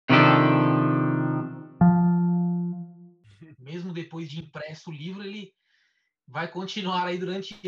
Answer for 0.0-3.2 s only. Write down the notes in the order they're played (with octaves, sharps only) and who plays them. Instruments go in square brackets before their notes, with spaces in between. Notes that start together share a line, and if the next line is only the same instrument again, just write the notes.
[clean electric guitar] C3 D#3 F3 D4 G4 A4
[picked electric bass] F3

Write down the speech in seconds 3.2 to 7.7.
mesmo depois de impresso o livro, ele vai continuar aí durante